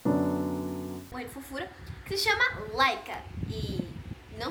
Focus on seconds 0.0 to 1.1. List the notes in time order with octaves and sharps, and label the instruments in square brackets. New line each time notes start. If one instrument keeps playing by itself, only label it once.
[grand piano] F#2 D3 F#3 B3 D4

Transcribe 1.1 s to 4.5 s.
morrer de fofura, que se chama Laika. E não